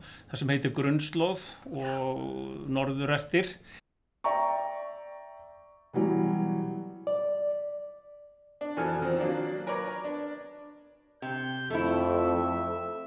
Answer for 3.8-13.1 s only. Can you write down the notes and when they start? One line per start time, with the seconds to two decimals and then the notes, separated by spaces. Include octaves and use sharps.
4.24 D5 E5 G5 A#5 C#6
5.93 B2 E3 F#3 G3
7.07 D5
8.61 D4
8.77 F2 B2 E3 A4 G#5 F6
9.02 D#3 F3 C4
9.20 F#3 A#3 D4
9.67 A#4 B4 C#5 D5 A#5
10.04 D4
11.22 C3 G6
11.70 F2 A3 E4 E5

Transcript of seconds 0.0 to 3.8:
það sem heitir grunnslóð og norðurestir